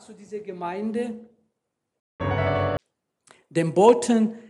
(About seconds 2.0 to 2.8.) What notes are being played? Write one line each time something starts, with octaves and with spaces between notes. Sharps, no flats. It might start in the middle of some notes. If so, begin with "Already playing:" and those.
G1 F#2 C#3 C#5
F#5
E5
D5
C#5